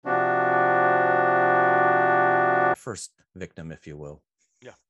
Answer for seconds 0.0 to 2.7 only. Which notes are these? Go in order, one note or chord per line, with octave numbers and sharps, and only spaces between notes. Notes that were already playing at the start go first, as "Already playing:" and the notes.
C3 F3 D4 F#4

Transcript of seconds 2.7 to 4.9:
first victim if you will Yeah,